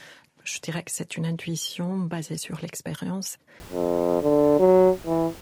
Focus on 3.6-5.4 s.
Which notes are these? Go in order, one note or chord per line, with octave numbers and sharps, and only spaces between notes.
F2
D3
F#3
E3